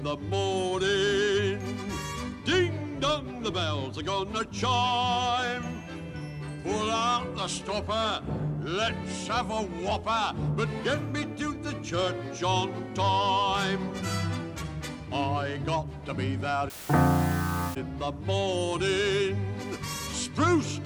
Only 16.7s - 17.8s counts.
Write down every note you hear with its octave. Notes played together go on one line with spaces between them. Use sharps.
F2 D3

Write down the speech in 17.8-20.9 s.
in the morning, spruced